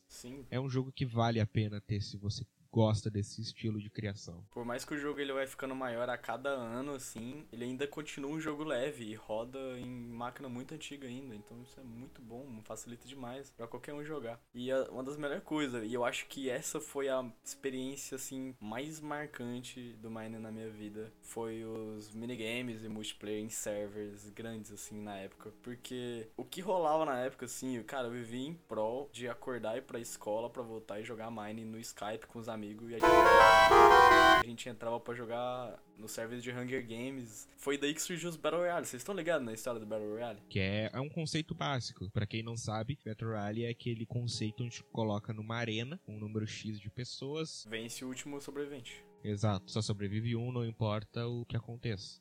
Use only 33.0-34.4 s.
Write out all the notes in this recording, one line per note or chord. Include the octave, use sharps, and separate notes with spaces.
E4 F4 A4 B4
A#4 C5 C#5
E5 G5 B5 C#6 E6
F4 G4 G#4 A#4
F#4 B4 G5 C6
E4 F#4 F#5 G5 B5 C6